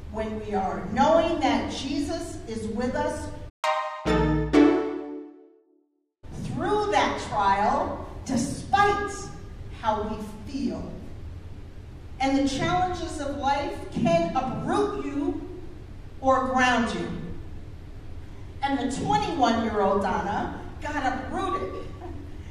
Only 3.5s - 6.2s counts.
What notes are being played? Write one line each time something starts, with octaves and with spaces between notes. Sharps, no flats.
D#5 G5 A#5 C6
A#1 D#3 D#4 A4 A6
D4 E4 F#4 A4